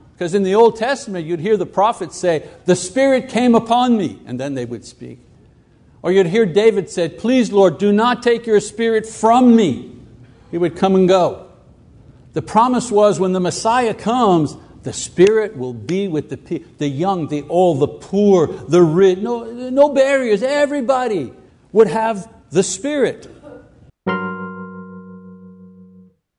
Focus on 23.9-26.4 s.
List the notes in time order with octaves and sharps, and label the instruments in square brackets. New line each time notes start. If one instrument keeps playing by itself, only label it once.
[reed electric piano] G2 F#3 A#4 B4 C6 F6